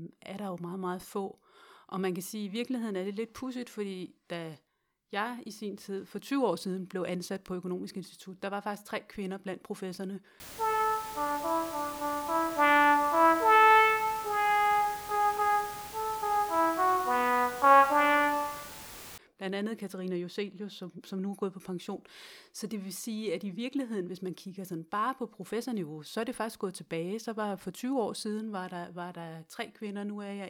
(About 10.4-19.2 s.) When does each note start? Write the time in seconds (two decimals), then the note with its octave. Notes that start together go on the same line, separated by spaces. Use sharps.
10.59 A4
11.16 D4
11.44 E4
11.72 D4
12.00 D4
12.28 E4
12.56 D4
13.13 E4
13.41 A4
14.25 G#4
15.09 G#4
15.38 G#4
15.94 A4
16.22 G#4
16.50 E4
16.78 F#4
17.06 B3
17.62 C#4
17.90 D4